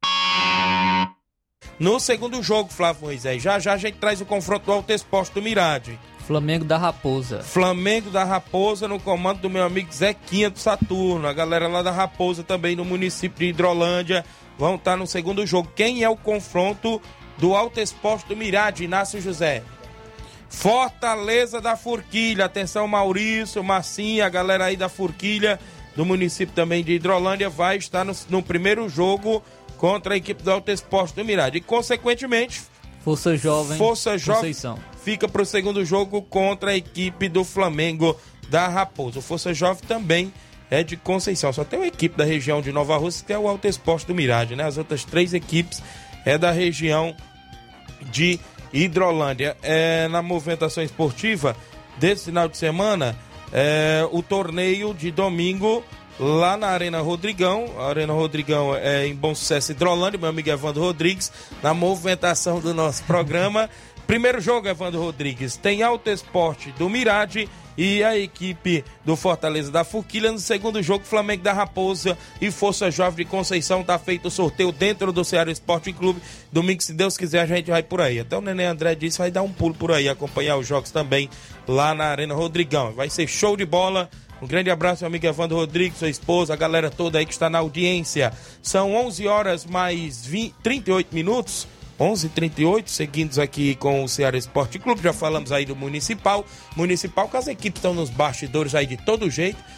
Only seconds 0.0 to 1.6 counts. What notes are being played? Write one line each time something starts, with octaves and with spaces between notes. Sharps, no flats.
F#2 C#5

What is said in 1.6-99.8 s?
No segundo jogo, Flávio Moisés, já já a gente traz o confronto do Alto Esporte do Mirade. Flamengo da Raposa. Flamengo da Raposa no comando do meu amigo Zequinha do Saturno. A galera lá da Raposa também no município de Hidrolândia vão estar no segundo jogo. Quem é o confronto do Alto Esporte do Mirade, Inácio José? Fortaleza da Forquilha. Atenção, Maurício, Massinha, a galera aí da Forquilha, do município também de Hidrolândia, vai estar no, no primeiro jogo contra a equipe do Alto Esporte do Mirade. E, consequentemente, Força Jovem Força Jovem fica para o segundo jogo contra a equipe do Flamengo da Raposa. O Força Jovem também é de Conceição. Só tem uma equipe da região de Nova Rússia que é o Alto Esporte do Mirade, né? As outras três equipes é da região de Hidrolândia. É, na movimentação esportiva desse final de semana, é, o torneio de domingo lá na Arena Rodrigão. A Arena Rodrigão é em Bom Sucesso, Hidrolândia, meu amigo Evandro Rodrigues, na movimentação do nosso programa. Primeiro jogo, Evandro Rodrigues, tem Alto Esporte do Mirade e a equipe do Fortaleza da Forquilha. No segundo jogo, Flamengo da Raposa e Força Jovem de Conceição. Tá feito o sorteio dentro do Ceará Esporte Clube. Domingo, se Deus quiser, a gente vai por aí. Até o Nenê André disse, vai dar um pulo por aí, acompanhar os jogos também lá na Arena Rodrigão. Vai ser show de bola. Um grande abraço, meu amigo Evandro Rodrigues, sua esposa, a galera toda aí que está na audiência. São 11 horas mais 20, 38 minutos. 11:38 seguindo aqui com o Ceará Esporte Clube. Já falamos aí do Municipal. Municipal, que as equipes estão nos bastidores aí de todo jeito,